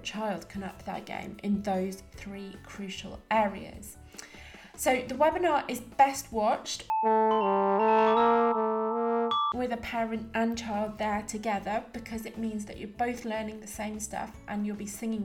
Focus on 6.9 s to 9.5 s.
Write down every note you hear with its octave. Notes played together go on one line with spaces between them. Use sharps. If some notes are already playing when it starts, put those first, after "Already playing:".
Already playing: A5
A3
C6
G3 A#5
A3 A#5
A5
A#5
D6
A#3 E6
A3
A#3
D6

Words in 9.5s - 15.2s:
with a parent and child there together because it means that you're both learning the same stuff and you'll be singing